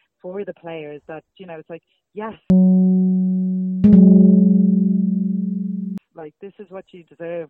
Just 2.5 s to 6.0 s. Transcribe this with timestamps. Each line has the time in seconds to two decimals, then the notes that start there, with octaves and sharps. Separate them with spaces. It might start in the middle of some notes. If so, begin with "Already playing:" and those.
Already playing: F#3
3.84 G#3
3.93 F#3